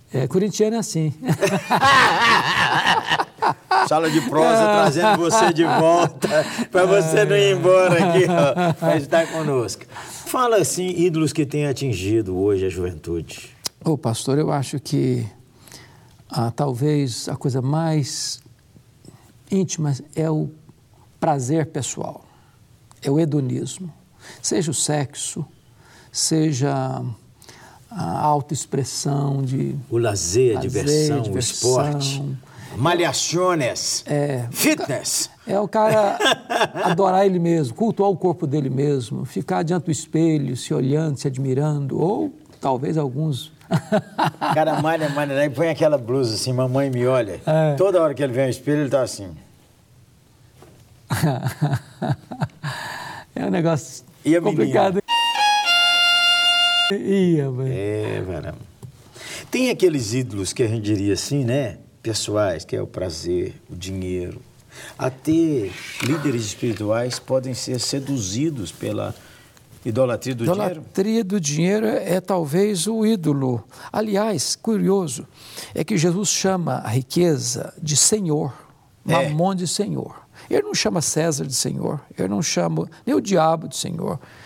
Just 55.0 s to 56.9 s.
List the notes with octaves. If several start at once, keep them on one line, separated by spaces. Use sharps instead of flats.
A#5
G#5
F5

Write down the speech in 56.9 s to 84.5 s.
Ia, velho. É, varão. Tem aqueles ídolos que a gente diria assim, né? Pessoais, que é o prazer, o dinheiro. Até líderes espirituais podem ser seduzidos pela idolatria do idolatria dinheiro. Idolatria do dinheiro é, é talvez o ídolo. Aliás, curioso, é que Jesus chama a riqueza de Senhor, é. mamon de Senhor. Ele não chama César de Senhor, ele não chama nem o diabo de Senhor,